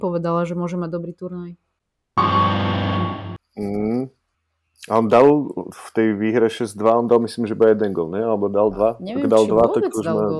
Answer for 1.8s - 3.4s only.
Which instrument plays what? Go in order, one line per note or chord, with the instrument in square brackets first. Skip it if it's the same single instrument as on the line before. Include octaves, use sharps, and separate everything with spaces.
[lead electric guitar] G2 F3 [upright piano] C#6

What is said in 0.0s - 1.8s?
povedala, že môže mať dobrý turnaj.